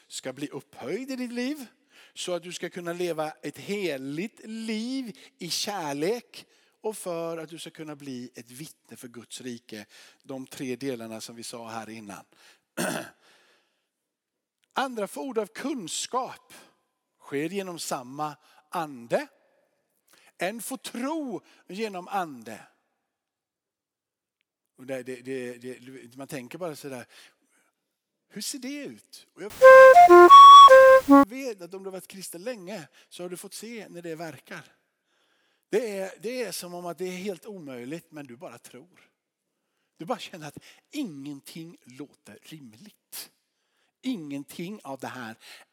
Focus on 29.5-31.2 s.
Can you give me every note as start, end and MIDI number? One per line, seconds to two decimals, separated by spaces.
29.62 29.92 72
29.95 30.05 77
30.09 30.29 65
30.29 30.67 85
30.69 30.96 72
31.08 31.21 61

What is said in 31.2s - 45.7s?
vet att om du har varit kristen länge så har du fått se när det verkar. Det är, det är som om att det är helt omöjligt men du bara tror. Du bara känner att ingenting låter rimligt. Ingenting av det här